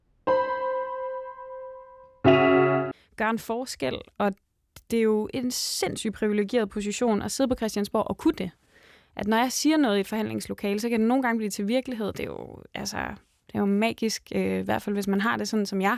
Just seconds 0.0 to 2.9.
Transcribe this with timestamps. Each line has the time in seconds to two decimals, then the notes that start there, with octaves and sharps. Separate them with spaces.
0.27 C5 B5
2.24 C#3 F#4 E5 D#7 F7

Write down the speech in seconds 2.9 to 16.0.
gøre en forskel. Og det er jo en sindssygt privilegeret position at sidde på Christiansborg og kunne det. At når jeg siger noget i et forhandlingslokale, så kan det nogle gange blive til virkelighed. Det er jo, altså, det er jo magisk, øh, i hvert fald hvis man har det sådan, som jeg